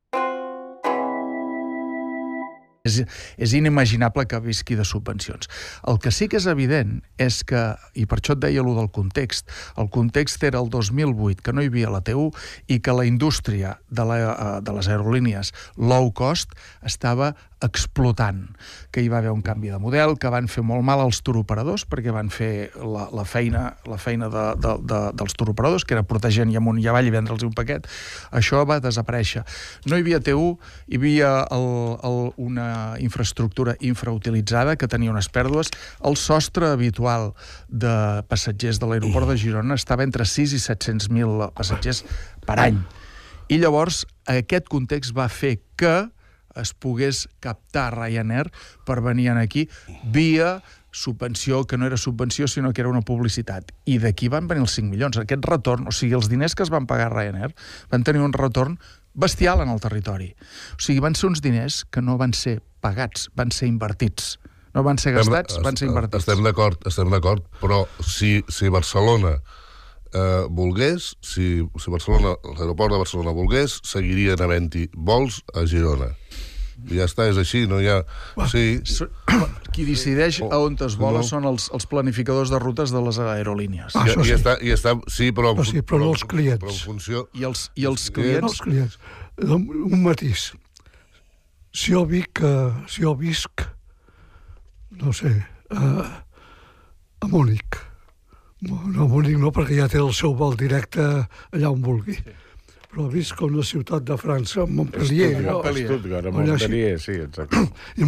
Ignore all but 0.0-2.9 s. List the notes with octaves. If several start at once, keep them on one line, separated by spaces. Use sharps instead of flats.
C4 F4 F#4
E3 F#3 G#3 C4 E4 E5